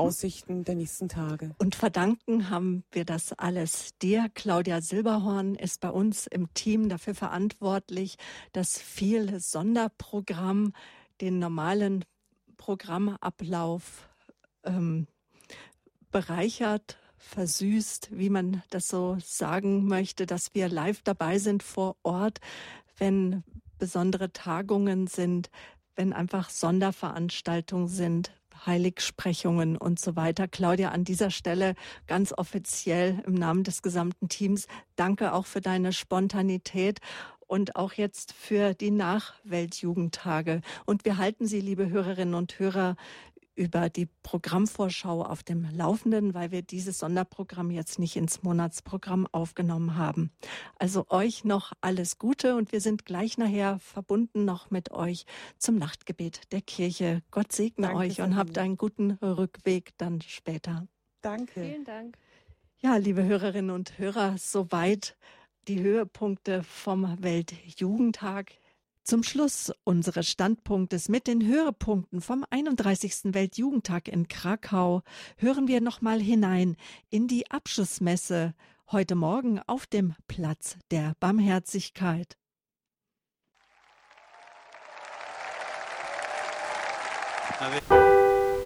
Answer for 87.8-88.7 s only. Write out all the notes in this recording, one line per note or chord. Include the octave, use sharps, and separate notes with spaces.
G4 B4